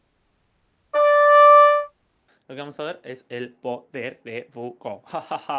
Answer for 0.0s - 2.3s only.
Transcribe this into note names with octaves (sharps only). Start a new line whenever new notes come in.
D5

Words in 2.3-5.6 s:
lo que vamos a ver es el poder de Foucault.